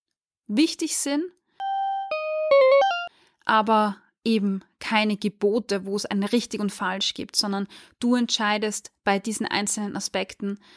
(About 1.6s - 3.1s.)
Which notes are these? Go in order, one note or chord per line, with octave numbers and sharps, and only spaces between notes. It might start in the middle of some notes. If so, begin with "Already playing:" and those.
Already playing: G5
D#5
C#5
C5
C#5
G5
F5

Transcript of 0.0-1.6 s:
wichtig sind,